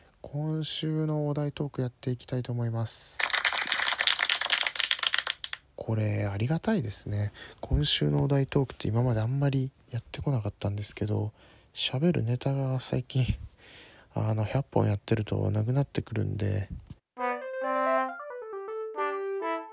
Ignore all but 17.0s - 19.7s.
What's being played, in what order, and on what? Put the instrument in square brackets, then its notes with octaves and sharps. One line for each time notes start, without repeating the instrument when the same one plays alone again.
[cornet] B3 [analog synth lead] C5
[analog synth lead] D5
C5
C5
[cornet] C4 [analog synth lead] D5
[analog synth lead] D5
E5
G5
F5
D5
B4
A4
G4
A4
[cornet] D4 [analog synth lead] G4
[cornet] E4 [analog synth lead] A4